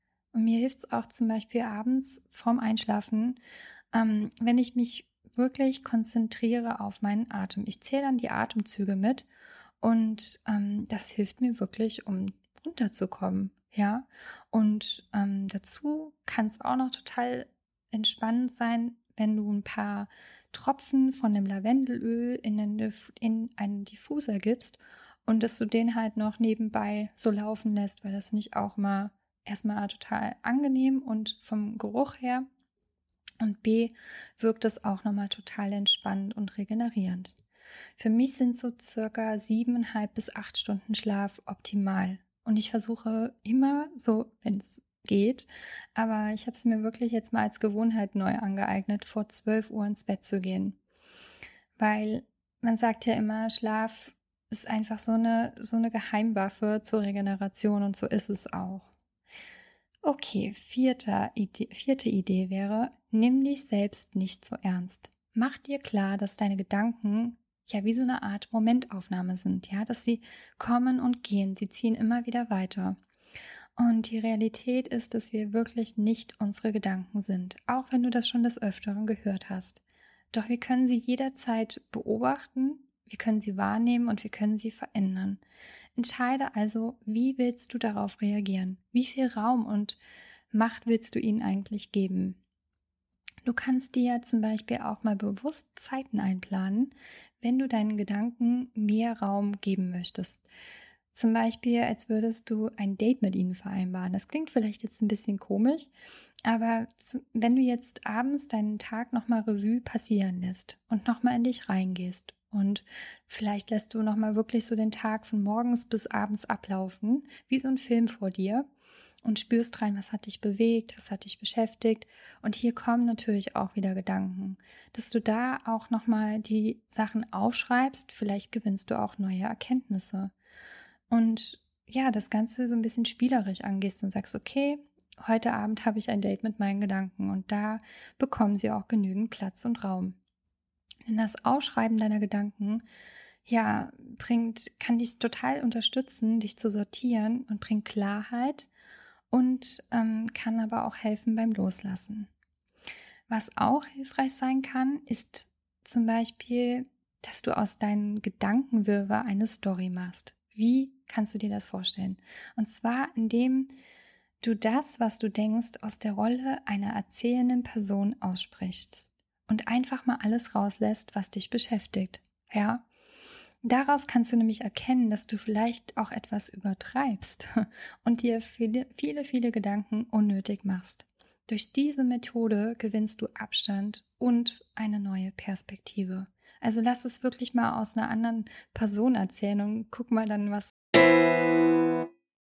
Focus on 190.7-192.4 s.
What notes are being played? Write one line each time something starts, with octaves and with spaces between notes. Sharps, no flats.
E3 B3 E4 C5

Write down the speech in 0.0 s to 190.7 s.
Und mir hilft es auch zum Beispiel abends vorm Einschlafen, ähm, wenn ich mich wirklich konzentriere auf meinen Atem. Ich zähle dann die Atemzüge mit und ähm, das hilft mir wirklich, um runterzukommen. Ja, und ähm, dazu kann es auch noch total entspannend sein, wenn du ein paar Tropfen von dem Lavendelöl in, den, in einen Diffuser gibst und dass du den halt noch nebenbei so laufen lässt, weil das finde ich auch mal erstmal total angenehm und vom Geruch her. Und B wirkt es auch nochmal total entspannend und regenerierend. Für mich sind so circa siebeneinhalb bis acht Stunden Schlaf optimal. Und ich versuche immer so, wenn es geht, aber ich habe es mir wirklich jetzt mal als Gewohnheit neu angeeignet, vor zwölf Uhr ins Bett zu gehen. Weil man sagt ja immer, Schlaf ist einfach so eine, so eine Geheimwaffe zur Regeneration und so ist es auch. Okay, vierte Idee, vierte Idee wäre, nimm dich selbst nicht so ernst. Mach dir klar, dass deine Gedanken ja wie so eine Art Momentaufnahme sind, ja, dass sie kommen und gehen, sie ziehen immer wieder weiter. Und die Realität ist, dass wir wirklich nicht unsere Gedanken sind, auch wenn du das schon des Öfteren gehört hast. Doch wir können sie jederzeit beobachten wir können sie wahrnehmen und wir können sie verändern. Entscheide also, wie willst du darauf reagieren? Wie viel Raum und Macht willst du ihnen eigentlich geben? Du kannst dir ja zum Beispiel auch mal bewusst Zeiten einplanen, wenn du deinen Gedanken mehr Raum geben möchtest. Zum Beispiel, als würdest du ein Date mit ihnen vereinbaren. Das klingt vielleicht jetzt ein bisschen komisch, aber wenn du jetzt abends deinen Tag nochmal Revue passieren lässt und nochmal in dich reingehst und vielleicht lässt du nochmal wirklich so den Tag von morgens bis abends ablaufen, wie so ein Film vor dir und spürst rein, was hat dich bewegt, was hat dich beschäftigt. Und hier kommen natürlich auch wieder Gedanken, dass du da auch nochmal die Sachen aufschreibst. Vielleicht gewinnst du auch neue Erkenntnisse. Und ja, das Ganze so ein bisschen spielerisch angehst und sagst, okay, heute Abend habe ich ein Date mit meinen Gedanken und da bekommen sie auch genügend Platz und Raum. Denn das Ausschreiben deiner Gedanken, ja, bringt, kann dich total unterstützen, dich zu sortieren und bringt Klarheit und ähm, kann aber auch helfen beim Loslassen. Was auch hilfreich sein kann, ist zum Beispiel, dass du aus deinen Gedankenwirrwarr eine Story machst. Wie kannst du dir das vorstellen? Und zwar, indem du das, was du denkst, aus der Rolle einer erzählenden Person aussprichst und einfach mal alles rauslässt, was dich beschäftigt. Ja? Daraus kannst du nämlich erkennen, dass du vielleicht auch etwas übertreibst und dir viele, viele, viele Gedanken unnötig machst. Durch diese Methode gewinnst du Abstand und eine neue Perspektive. Also lass es wirklich mal aus einer anderen Person erzählen und guck mal dann, was